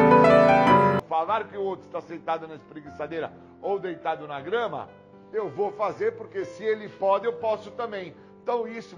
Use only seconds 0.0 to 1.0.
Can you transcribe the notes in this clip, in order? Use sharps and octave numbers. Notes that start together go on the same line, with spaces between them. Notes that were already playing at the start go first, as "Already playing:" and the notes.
Already playing: E2 C#3 G3 B3 A4
B4
E5
D5
G5
F#2 C#3 G3 B5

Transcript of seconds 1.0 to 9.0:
falar que o outro está sentado na espreguiçadeira ou deitado na grama, eu vou fazer porque se ele pode, eu posso também. Então isso